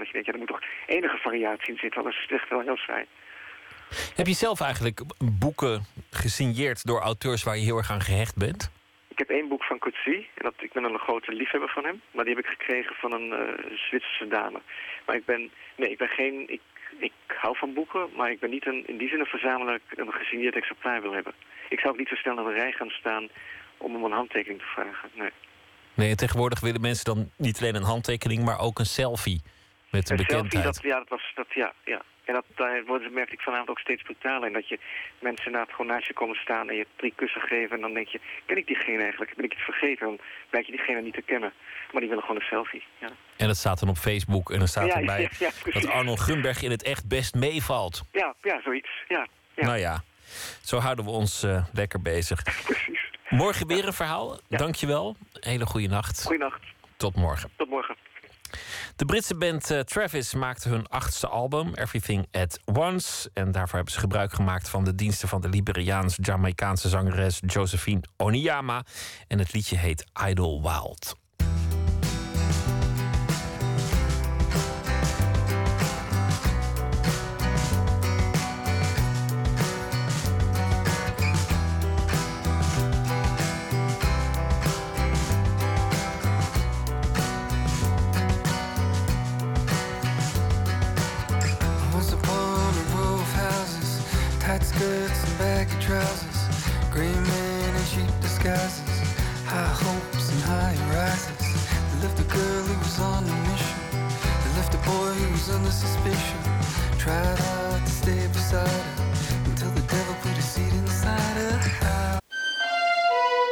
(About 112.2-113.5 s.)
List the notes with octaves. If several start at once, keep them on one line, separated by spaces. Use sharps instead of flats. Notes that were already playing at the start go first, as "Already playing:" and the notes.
G6
F5
B4